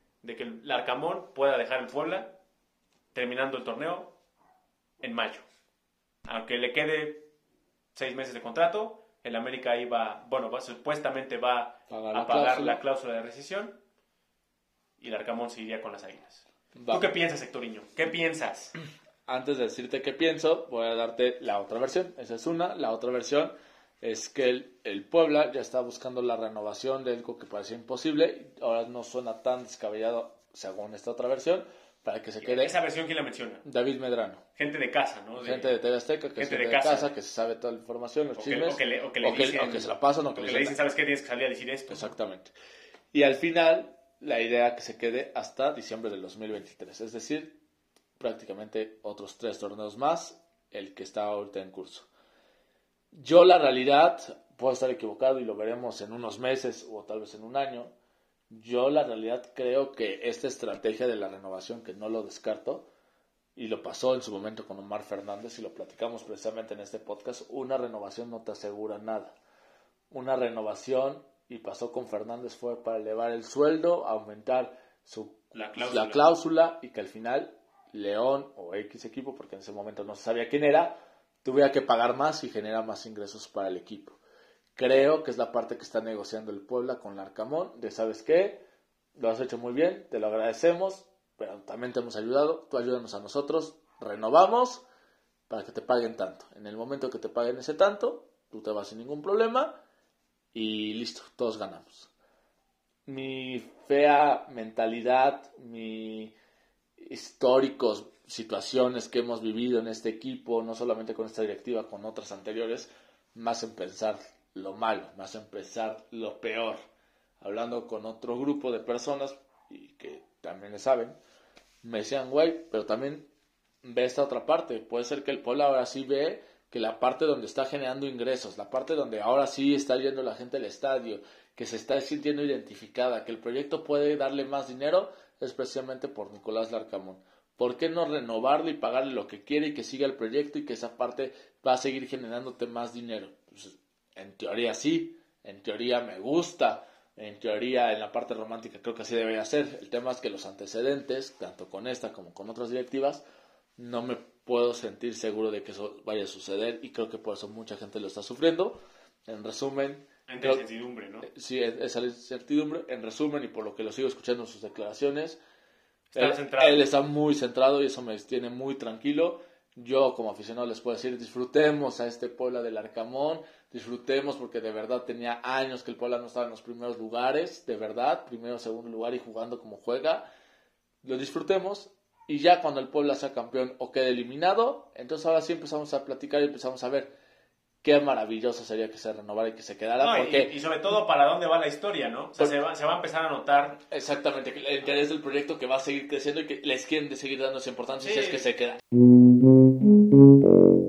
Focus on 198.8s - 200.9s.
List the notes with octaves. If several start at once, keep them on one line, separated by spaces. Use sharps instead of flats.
B2
C3
G#3
C#3
F#1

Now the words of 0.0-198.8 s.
de que el Arcamón pueda dejar el Puebla terminando el torneo en mayo. Aunque le quede seis meses de contrato, el América iba, bueno, va- supuestamente va Pagar a pagar cláusula. la cláusula de rescisión y el Arcamón se iría con las águilas. Va. ¿Tú qué piensas, Hectoriño? ¿Qué piensas? Antes de decirte qué pienso, voy a darte la otra versión. Esa es una. La otra versión es que el, el Puebla ya está buscando la renovación de algo que parecía imposible. Ahora no suena tan descabellado, según esta otra versión, para que se quede Esa versión, ¿quién la menciona? David Medrano. Gente de casa, ¿no? De- Gente de TV Azteca, que Gente de de casa. casa, que se sabe toda la información, los o que, chismes. o que le, o que le o que- dicen, o que se la pasan, o que, le dicen- dicen, ¿sabes qué? Tienes que salir a decir esto. Exactamente. Y al final, la idea que se quede hasta diciembre del 2023. Es decir, prácticamente otros tres torneos más, el que está ahorita en curso. Yo la realidad, puedo estar equivocado y lo veremos en unos meses o tal vez en un año. Yo la realidad creo que esta estrategia de la renovación, que no lo descarto, y lo pasó en su momento con Omar Fernández y lo platicamos precisamente en este podcast, una renovación no te asegura nada. Una renovación, y pasó con Fernández, fue para elevar el sueldo, aumentar su, La cláusula. la cláusula y que al final León o X equipo, porque en ese momento no se sabía quién era, tuviera que pagar más y generar más ingresos para el equipo. Creo que es la parte que está negociando el Puebla con el Arcamón, de sabes qué, lo has hecho muy bien, te lo agradecemos, pero también te hemos ayudado, tú ayúdanos a nosotros, renovamos para que te paguen tanto. En el momento que te paguen ese tanto, tú te vas sin ningún problema y listo, todos ganamos. Mi fea mentalidad, mi históricos situaciones que hemos vivido en este equipo, no solamente con esta directiva, con otras anteriores, me hacen pensar lo malo, me hacen pensar lo peor. Hablando con otro grupo de personas y que también le saben, me decían, güey, pero también ve esta otra parte. Puede ser que el Puebla ahora sí ve que la parte donde está generando ingresos, la parte donde ahora sí está yendo la gente al estadio, que se está sintiendo identificada, que el proyecto puede darle más dinero, es precisamente por Nicolás Larcamón. ¿Por qué no renovarle y pagarle lo que quiere y que siga el proyecto y que esa parte va a seguir generándote más dinero? Pues, en teoría sí, en teoría me gusta, en teoría en la parte romántica creo que así debería ser. El tema es que los antecedentes, tanto con esta como con otras directivas, no me puedo sentir seguro de que eso vaya a suceder y creo que por eso mucha gente lo está sufriendo. En resumen, Entre creo- incertidumbre, ¿no? sí, es- esa incertidumbre. En resumen, y por lo que lo sigo escuchando en sus declaraciones, Está él, centrado. él está muy centrado y eso me tiene muy tranquilo. Yo como aficionado les puedo decir, disfrutemos a este Puebla del Arcamón, disfrutemos porque de verdad tenía años que el Puebla no estaba en los primeros lugares, de verdad, primero, segundo lugar y jugando como juega. Lo disfrutemos y ya cuando el Puebla sea campeón o quede eliminado, entonces ahora sí empezamos a platicar y empezamos a ver qué maravilloso sería que se renovara y que se quedara. No, porque y, sobre todo para dónde va la historia, ¿no? O sea, se va, se va a empezar a notar. Exactamente, el interés del proyecto que va a seguir creciendo y que les quieren seguir dando esa importancia Sí, si es que se queda.